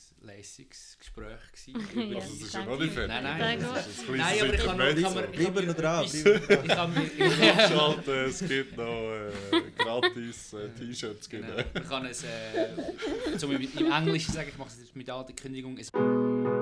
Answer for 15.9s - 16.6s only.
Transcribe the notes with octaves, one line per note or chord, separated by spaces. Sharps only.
B2 G#3 B3
B2 G#3 B3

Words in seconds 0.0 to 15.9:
lässiges Gespräch. Ja, gewesen. Also, das ist ja noch nicht fertig. Nein, nein. Das ist ein Nein, aber ich kann kann kann Bleiben noch dran, Ich kann mir... Abschalten, es gibt noch äh, gratis äh, T-Shirts. Genau. Genau. Ich kann es, äh, zum im Englischen sagen, ich mache es jetzt mit Ankündigung, ein